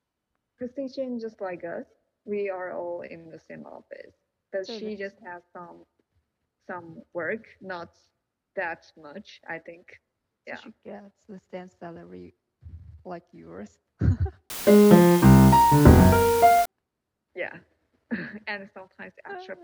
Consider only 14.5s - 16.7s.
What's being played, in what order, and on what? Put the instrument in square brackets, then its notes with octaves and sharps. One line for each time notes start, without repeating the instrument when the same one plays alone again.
[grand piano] G#3
F3
C2
A#5
D3
E1
F#2
A#4
F5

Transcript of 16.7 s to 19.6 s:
Yeah. and sometimes extra oh.